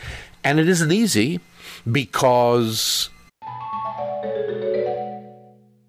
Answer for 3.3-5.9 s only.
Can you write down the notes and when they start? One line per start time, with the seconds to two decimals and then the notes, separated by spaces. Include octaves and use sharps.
3.42 A5
3.47 B2 G#5 B5
3.60 A5 C#6
3.73 G#3 A5 C#6
3.85 E5 G#5
3.98 B2 D5 F#5
4.23 G#3 A4 C#5
4.35 G#4
4.48 B2 F#4 A4
4.62 A4 C#5
4.74 G#3 B4 D5
4.86 F#5